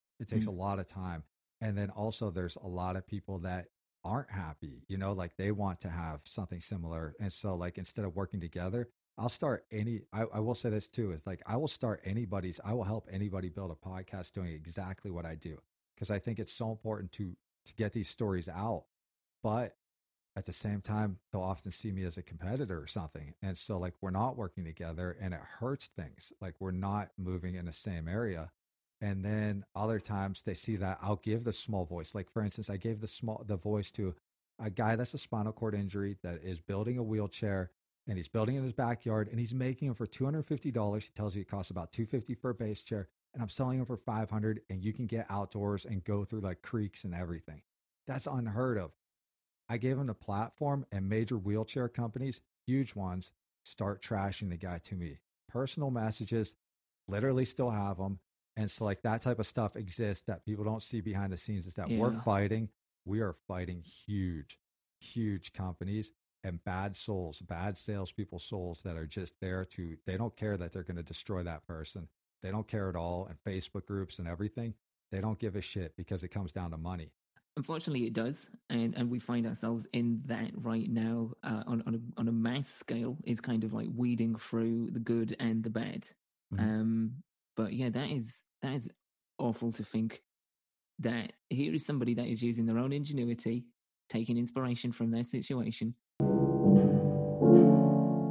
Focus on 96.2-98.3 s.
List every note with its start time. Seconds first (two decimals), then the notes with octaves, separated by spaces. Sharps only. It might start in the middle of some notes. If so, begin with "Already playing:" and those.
Already playing: C#2 C#3 E3 G3
96.63 G2 D3 G3
97.41 D3 F3 A3 C#4 F4